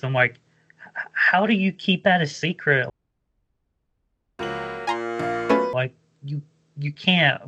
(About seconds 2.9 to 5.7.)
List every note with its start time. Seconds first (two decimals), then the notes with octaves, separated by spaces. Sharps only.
4.39 C#2 F3 F#3 A#3 F#7
4.87 A#2 F5 G#5 A#5 C6
5.19 A#1 F5
5.49 F#3 A3 B3 C#4 B4